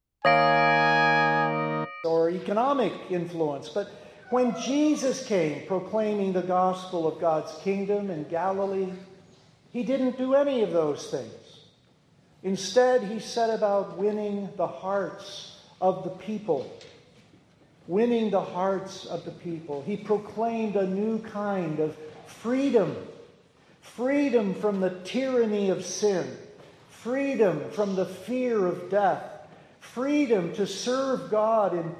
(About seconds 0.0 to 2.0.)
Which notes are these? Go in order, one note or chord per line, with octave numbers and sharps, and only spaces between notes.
D#3 A#3 C#5 F5 G#5 D#6 A#6 D7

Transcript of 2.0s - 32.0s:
or economic influence. But When Jesus came proclaiming the gospel of God's kingdom in Galilee, he didn't do any of those things. Instead, he set about winning the hearts of the people. Winning the hearts of the people. He proclaimed a new kind of freedom freedom from the tyranny of sin, freedom from the fear of death, freedom to serve God in